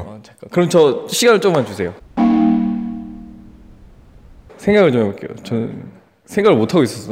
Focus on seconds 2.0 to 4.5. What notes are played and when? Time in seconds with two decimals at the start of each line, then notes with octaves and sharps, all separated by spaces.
2.17 G3 A#3 C#4 D#4 F5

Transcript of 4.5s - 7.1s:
생각을 좀 해볼게요. 저는 생각을 못 하고 있었어.